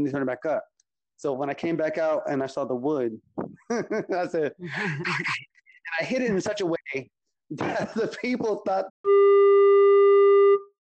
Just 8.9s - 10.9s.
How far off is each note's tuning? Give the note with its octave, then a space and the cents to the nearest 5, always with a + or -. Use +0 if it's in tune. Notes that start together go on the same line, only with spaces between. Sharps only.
G4 +35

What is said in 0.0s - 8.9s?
they turned it back up. So when I came back out and I saw the wood, I said, and I hit it in such a way the people thought